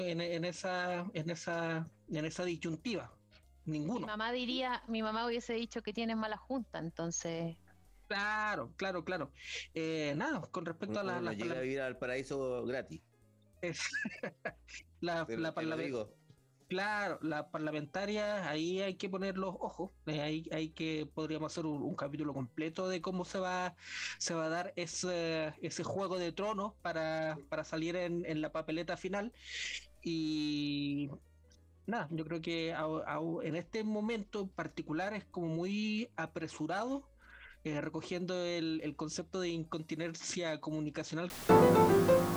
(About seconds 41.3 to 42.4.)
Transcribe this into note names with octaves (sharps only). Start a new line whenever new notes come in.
A1 G2 F3 B3 A4
B4
A4
G4
C5